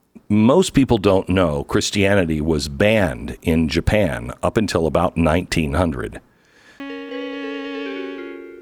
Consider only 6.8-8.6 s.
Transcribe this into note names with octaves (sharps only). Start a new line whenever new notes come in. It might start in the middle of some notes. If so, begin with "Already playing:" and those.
Already playing: C#4
A#4
C#4 B4
B4
A#4
A4
A#4
A#4
A4
G4
F#4
F4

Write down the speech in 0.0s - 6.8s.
Most people don't know Christianity was banned in Japan up until about 1900.